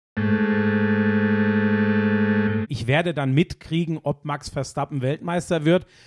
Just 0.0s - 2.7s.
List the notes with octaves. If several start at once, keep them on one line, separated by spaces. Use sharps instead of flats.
G#2 A3